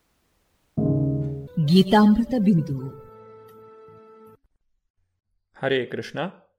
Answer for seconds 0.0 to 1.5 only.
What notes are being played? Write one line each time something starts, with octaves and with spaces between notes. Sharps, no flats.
D#2 C#3 G#3